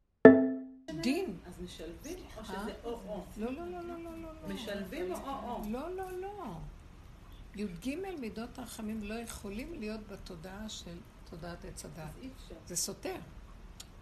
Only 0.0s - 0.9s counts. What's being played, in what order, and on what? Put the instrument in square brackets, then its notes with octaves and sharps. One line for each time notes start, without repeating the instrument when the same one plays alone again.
[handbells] C4 E5 A6 [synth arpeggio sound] A4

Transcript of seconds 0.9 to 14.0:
דין. אז משלבים, או אה? שזה או-או? לא, לא, לא, לא, לא, לא. לא. משלבים או או-או? לא, לא, לא. י"ג מידות הרחמים לא יכולים להיות בתודעה של תודעת עץ הדת. זה סותר.